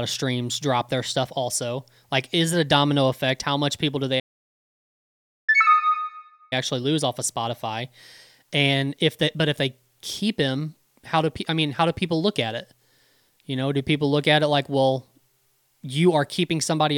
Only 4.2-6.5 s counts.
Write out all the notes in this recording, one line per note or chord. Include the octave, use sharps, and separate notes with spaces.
A6
C#7
E6
D#6